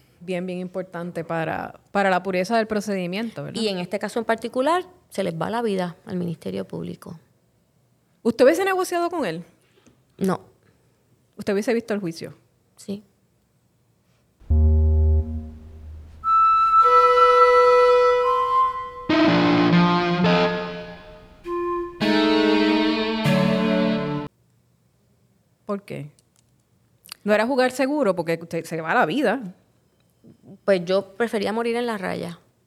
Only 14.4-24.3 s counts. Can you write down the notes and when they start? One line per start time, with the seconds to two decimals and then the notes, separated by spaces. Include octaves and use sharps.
14.50 D#2
16.25 E6
16.82 B4
18.24 C6
19.10 D#4 E4
19.28 F3 D4
19.73 F3
20.25 A4 D#5
21.45 F4
22.01 G#3 A3 D#4
23.25 D3 F#3